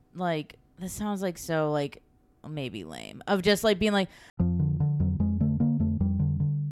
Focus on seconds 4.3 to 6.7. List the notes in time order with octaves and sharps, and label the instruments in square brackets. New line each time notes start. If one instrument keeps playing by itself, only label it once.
[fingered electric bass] F2 F3
D3
D3
F2 F#3
F2 G#3
D3 A3
D3 A#3
F2 A3
F2 G3
D3
D3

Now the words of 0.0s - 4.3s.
like this sounds like so like maybe lame of just like being like,